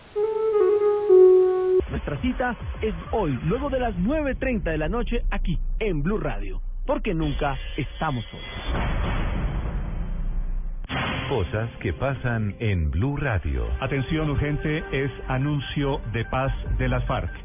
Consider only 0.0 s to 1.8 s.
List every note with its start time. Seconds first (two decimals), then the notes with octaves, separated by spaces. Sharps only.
0.15 G#4
0.23 A4
0.52 G#4
0.60 F#4
0.69 G#4
0.80 G#4
1.09 F#4